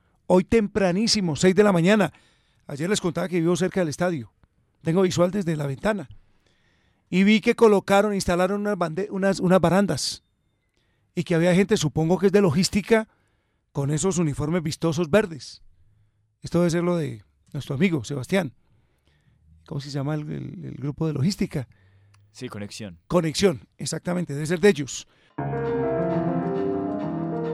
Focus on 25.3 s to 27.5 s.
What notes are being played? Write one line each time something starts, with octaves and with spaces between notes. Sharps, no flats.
C#2
A#3
C3
E4
F3
E2
C4
G3
G2
G2
G#3
E2
E2
A#3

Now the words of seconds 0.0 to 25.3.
Hoy tempranísimo, 6 de la mañana. Ayer les contaba que vivo cerca del estadio. Tengo visual desde la ventana. Y vi que colocaron, instalaron unas, unas, unas barandas. Y que había gente, supongo que es de logística, con esos uniformes vistosos verdes. Esto debe ser lo de nuestro amigo Sebastián. ¿Cómo se llama el, el, el grupo de logística? Sí, conexión. Conexión, exactamente, debe ser de ellos